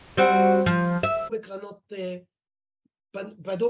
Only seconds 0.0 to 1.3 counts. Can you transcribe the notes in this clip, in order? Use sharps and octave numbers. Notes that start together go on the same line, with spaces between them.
G3 C4 F#4
F3
E5